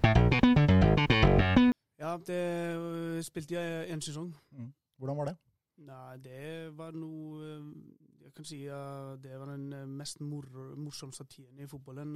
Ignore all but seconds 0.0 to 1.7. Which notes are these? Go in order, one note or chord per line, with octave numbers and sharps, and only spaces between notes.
A2
A#1
B2
B3
D3
F#2
G#1
D3
A2
F#1
F#2
B3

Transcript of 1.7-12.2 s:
Ja, det eh, spilte jeg en sesong. Mm. Hvordan var det? Nei, det var noe eh, Jeg kan si at det var den eh, mest mor morsomste tiden i fotballen.